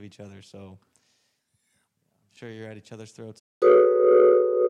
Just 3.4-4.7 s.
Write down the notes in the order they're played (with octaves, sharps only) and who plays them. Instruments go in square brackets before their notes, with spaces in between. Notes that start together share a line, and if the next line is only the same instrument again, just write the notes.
[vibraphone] F#4 G#4 A4 B4 C#5 D#6